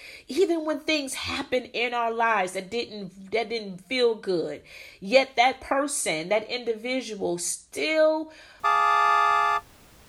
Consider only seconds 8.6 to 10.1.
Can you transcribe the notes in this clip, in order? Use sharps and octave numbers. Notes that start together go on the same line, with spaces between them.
G#4 F5 A5 D6 D#6